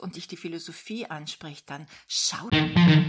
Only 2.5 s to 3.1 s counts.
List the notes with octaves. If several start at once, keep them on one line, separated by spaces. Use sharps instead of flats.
D#3
F3
D#3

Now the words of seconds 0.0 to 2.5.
und dich die Philosophie anspricht, dann schau,